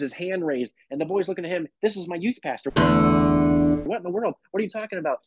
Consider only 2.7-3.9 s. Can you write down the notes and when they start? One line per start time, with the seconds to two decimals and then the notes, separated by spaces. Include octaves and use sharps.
2.76 E2 D3 A3